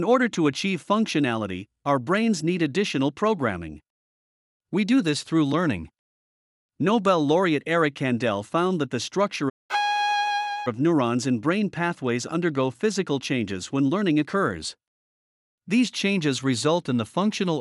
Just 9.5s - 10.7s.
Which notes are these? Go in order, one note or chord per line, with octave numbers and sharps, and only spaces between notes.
G#5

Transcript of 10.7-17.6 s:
of neurons in brain pathways undergo physical changes when learning occurs. These changes result in the functional